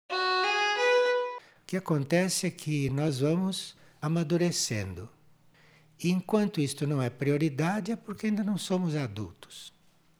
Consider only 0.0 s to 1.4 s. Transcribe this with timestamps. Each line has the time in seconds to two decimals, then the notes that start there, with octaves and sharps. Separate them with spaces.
0.10 F#4
0.44 G#4
0.78 B4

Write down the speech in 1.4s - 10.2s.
O que acontece é que nós vamos amadurecendo. E enquanto isto não é prioridade, é porque ainda não somos adultos.